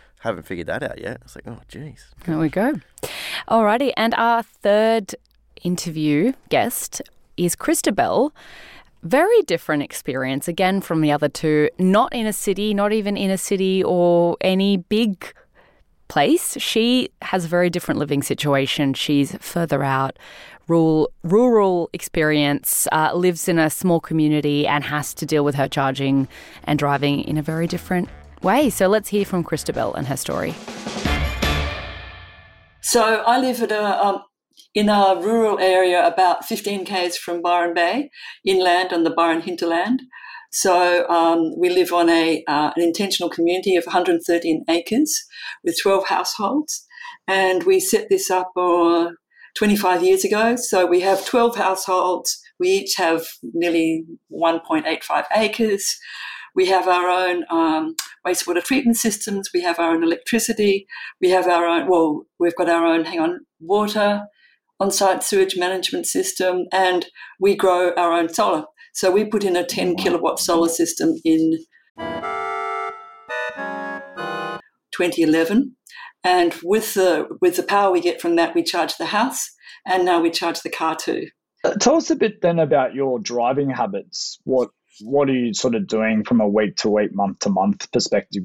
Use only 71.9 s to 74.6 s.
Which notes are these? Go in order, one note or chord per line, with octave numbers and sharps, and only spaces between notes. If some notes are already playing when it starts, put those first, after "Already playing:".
E2 G2 A#2 A#3 E4 B5
G4 A4 F5
B4 D5 D#5 A5 D#6
F#3 G#3 C#4 C#5
D#3 E3 G3 F4 D#6 F#6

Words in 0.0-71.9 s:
haven't figured that out yet. It's like, oh, jeez. There we go. Alrighty, and our third interview guest is Christobel. Very different experience again from the other two. Not in a city, not even in a city or any big place. She has a very different living situation. She's further out, rural, rural experience, uh, lives in a small community, and has to deal with her charging and driving in a very different way. So let's hear from Christobel and her story. So I live at a um, in a rural area about 15 k's from Byron Bay, inland on the Byron hinterland. So um, we live on a uh, an intentional community of 113 acres with 12 households, and we set this up uh, 25 years ago. So we have 12 households. We each have nearly 1.85 acres. We have our own um, wastewater treatment systems. We have our own electricity. We have our own, well, we've got our own, hang on, water, on site sewage management system, and we grow our own solar. So we put in a 10 kilowatt solar system in